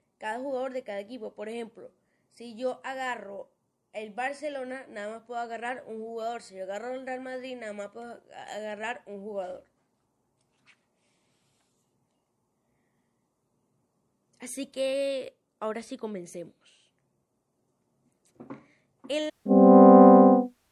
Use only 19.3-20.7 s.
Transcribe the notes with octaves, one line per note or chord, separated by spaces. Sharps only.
G3 B3 C4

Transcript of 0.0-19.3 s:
cada jugador de cada equipo. Por ejemplo, si yo agarro el Barcelona, nada más puedo agarrar un jugador. Si yo agarro el Real Madrid, nada más puedo agarrar un jugador. Así que ahora sí comencemos. En